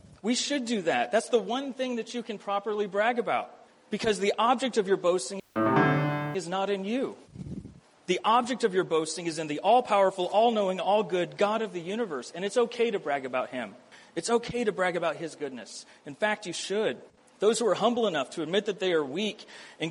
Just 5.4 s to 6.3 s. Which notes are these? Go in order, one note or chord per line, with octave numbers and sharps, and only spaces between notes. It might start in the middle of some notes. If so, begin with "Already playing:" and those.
A2
C3
D3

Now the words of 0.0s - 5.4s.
We should do that. That's the one thing that you can properly brag about. Because the object of your boasting